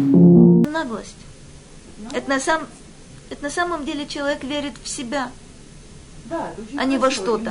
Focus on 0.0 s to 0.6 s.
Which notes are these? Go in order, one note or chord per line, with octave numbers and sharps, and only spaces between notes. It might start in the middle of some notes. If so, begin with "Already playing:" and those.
Already playing: C#3
F3
A#3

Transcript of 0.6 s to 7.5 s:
наглость. Это на, сам, это на самом деле человек верит в себя, Да, это очень а не во что-то.